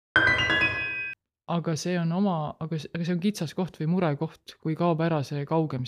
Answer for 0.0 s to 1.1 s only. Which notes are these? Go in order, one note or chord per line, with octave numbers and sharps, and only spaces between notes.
G6
B6
F7
G#6
D#7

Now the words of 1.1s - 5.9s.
aga see on oma, aga, see on kitsaskoht või murekoht, kui kaob ära see kaugem